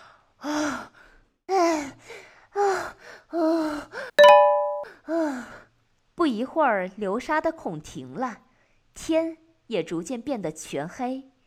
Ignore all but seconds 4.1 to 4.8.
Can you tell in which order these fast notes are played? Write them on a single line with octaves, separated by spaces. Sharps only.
D5 B5 G#5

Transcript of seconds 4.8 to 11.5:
啊！不一会儿，流沙的孔停了，天也逐渐变得全黑。